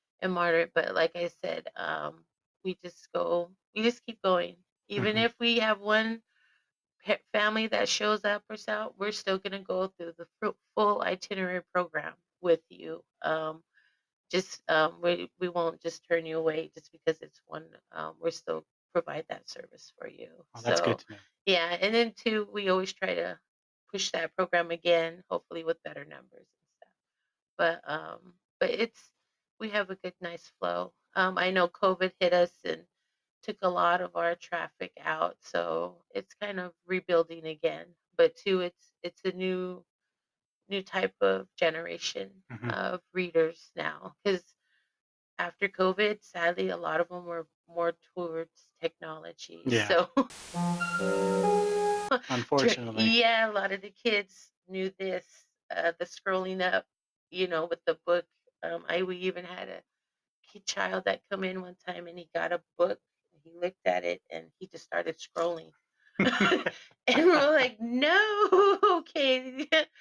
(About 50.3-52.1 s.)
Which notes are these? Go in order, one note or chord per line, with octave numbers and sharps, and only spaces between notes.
F3
F6
G2 F#3
G#4 G#5